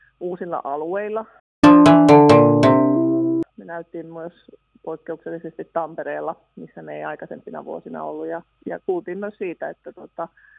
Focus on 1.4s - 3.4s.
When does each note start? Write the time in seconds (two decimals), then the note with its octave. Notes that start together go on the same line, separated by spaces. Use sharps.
1.64 F3 D4
1.86 E3
2.09 D3
2.29 A#2
2.63 C3
2.96 E4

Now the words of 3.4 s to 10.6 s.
Me näyttiin myös poikkeuksellisesti Tampereella, missä me ei aikaisempina vuosina ollut. Ja, ja kuultiin myös siitä, että tota,